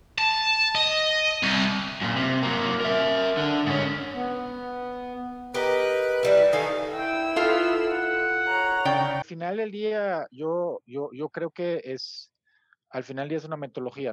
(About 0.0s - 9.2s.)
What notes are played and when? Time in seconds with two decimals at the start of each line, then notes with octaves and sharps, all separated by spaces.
0.18 A5
0.75 D#5
1.43 C2
2.02 F#2 A#2
2.16 C3
2.43 F#3 A#3
2.81 A#4 E5
3.37 D3
3.66 G#2 C#4
4.15 B3
5.54 G4 A#4 B4 D#5
6.23 E3 G3 E4
6.53 D#3 D#4 A4 F5 G#5
6.92 E4 G5 E6
7.36 B3 F4 A4 F5
7.87 F#5
8.48 C#5 A#5
8.85 C#3 D5 G5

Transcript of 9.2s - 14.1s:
final del día yo, yo, yo creo que es, al final día es una metodología,